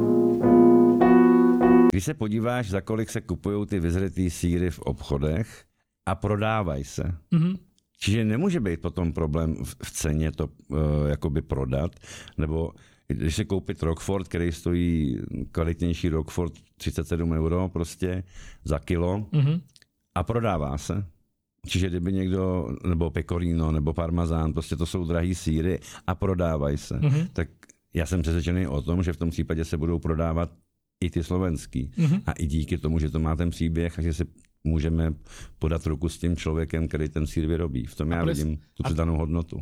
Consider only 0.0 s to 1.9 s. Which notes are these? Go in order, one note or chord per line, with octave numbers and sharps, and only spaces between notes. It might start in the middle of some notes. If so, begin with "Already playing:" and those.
Already playing: A#2 F3 G#3 B3 F4
A#2 F3 G#3 B3 F4
F3 B3 F#4
F3 B3 F#4